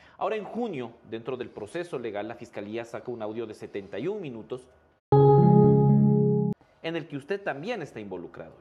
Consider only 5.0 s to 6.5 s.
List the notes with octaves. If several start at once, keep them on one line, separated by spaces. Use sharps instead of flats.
C#3 G#4
F3 G#3
C#3
G#3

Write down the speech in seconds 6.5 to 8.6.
en el que usted también está involucrado.